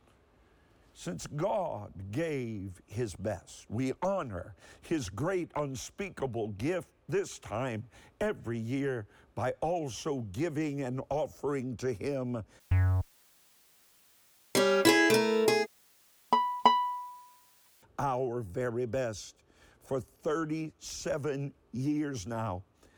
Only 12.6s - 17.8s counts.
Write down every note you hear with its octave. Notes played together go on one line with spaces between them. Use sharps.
F#2
G3 C#4
E4 F4 G#4
A3 A#4
G#4
B5
B5